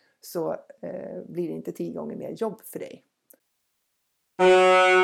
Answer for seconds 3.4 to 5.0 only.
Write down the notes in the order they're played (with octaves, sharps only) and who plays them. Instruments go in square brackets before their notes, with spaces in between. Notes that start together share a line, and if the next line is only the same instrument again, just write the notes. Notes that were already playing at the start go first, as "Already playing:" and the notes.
[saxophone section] F#3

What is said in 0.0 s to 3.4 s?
så eh, blir det inte 10 gånger mer jobb för dig.